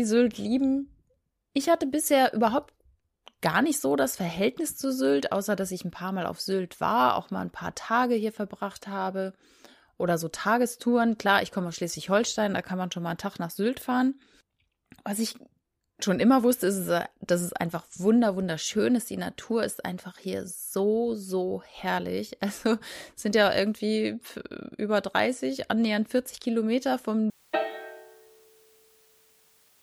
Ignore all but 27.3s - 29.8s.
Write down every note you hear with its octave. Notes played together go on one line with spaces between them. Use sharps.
F#4 A4 D#5 E5 G5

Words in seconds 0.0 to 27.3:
Sylt lieben. Ich hatte bisher überhaupt gar nicht so das Verhältnis zu Sylt, außer dass ich ein paar Mal auf Sylt war, auch mal ein paar Tage hier verbracht habe oder so Tagestouren. Klar, ich komme aus Schleswig-Holstein, da kann man schon mal einen Tag nach Sylt fahren. Was ich schon immer wusste, ist, dass es einfach wunder, wunderschön ist. Die Natur ist einfach hier so, so herrlich. Also sind ja irgendwie über 30, annähernd 40 Kilometer vom